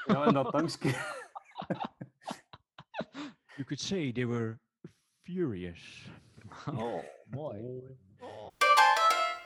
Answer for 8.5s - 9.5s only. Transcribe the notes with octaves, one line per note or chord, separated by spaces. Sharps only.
C5 D5
C5 G#5 A5 C6
E5
F4 E5